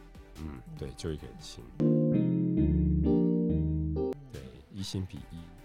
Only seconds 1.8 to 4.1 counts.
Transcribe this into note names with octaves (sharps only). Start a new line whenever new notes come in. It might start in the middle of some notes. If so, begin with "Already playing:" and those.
Already playing: D#3 A#3 D4 F4 C5
C3 F3 G#3 D#4
D2 D3 F3 G#3 D#4
F3 A#3 D4 G4 A#4
D#2 D#3 G#3 D#4
C4 G4 A#4